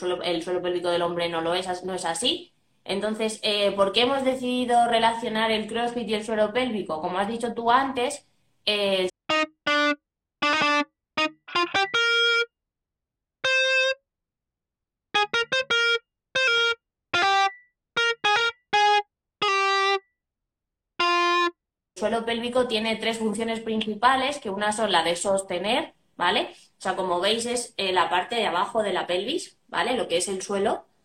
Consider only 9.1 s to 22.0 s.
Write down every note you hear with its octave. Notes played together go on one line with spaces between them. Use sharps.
D#4
D4
D4
D#4
D4
D#4
F4
G4
A#4
C5
G#4
A#4
C5
A#4
C5
A#4
F4
G4
A#4
G#4
A#4
G#4
G#4
G4
F4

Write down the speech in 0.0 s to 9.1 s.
suelo, el suelo pélvico del hombre no lo es, no es así. Entonces, eh, ¿por qué hemos decidido relacionar el CrossFit y el suelo pélvico? Como has dicho tú antes, eh, el